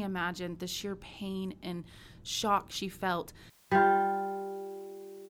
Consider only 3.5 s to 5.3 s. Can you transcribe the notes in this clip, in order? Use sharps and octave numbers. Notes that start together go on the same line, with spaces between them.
G3 F4